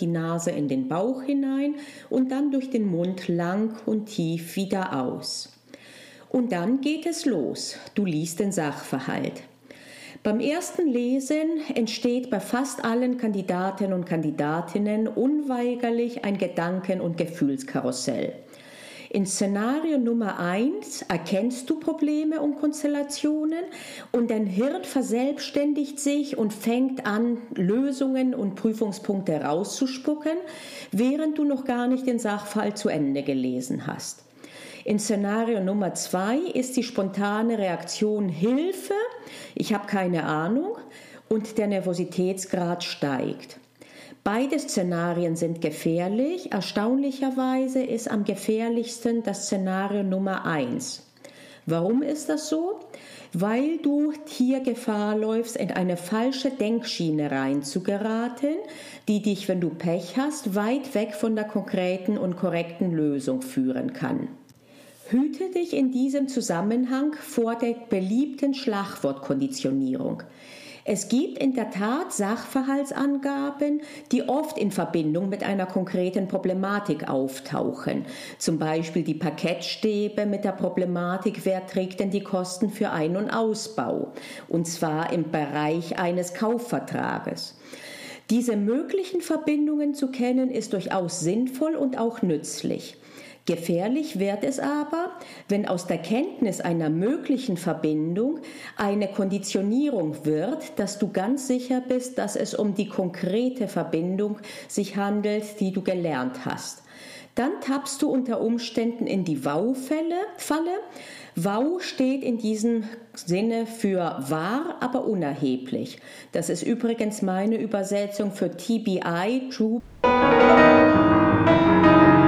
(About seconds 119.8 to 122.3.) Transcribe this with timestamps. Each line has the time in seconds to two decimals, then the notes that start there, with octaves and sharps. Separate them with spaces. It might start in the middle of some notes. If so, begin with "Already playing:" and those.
120.04 D#2 B3 B4
120.21 D#3 C#4 C#5
120.31 A#4
120.39 D#2 B3 B4
120.49 E5
120.57 D#3 D#4 D#5
120.76 G#1
120.94 G#2 E3
121.11 G#1
121.29 G#2 E3
121.47 F#1 E4 E5
121.66 F#2 C#3 E3
121.83 F#1 D#4 D#5
122.01 F#2 C#3 E3